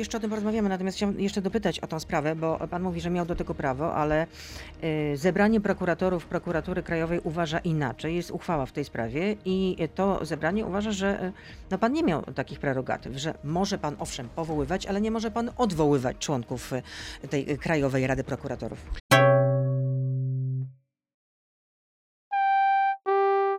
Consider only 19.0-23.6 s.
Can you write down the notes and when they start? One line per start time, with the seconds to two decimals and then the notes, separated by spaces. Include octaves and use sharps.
19.11 C3 C#5 E5 G5
22.33 G5
23.07 G4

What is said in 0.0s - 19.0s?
jeszcze o tym porozmawiamy, natomiast chciałam jeszcze dopytać o tą sprawę, bo pan mówi, że miał do tego prawo, ale y, zebranie prokuratorów prokuratury krajowej uważa inaczej. Jest uchwała w tej sprawie i to zebranie uważa, że y, no, pan nie miał takich prerogatyw, że może pan owszem powoływać, ale nie może pan odwoływać członków y, tej Krajowej Rady Prokuratorów.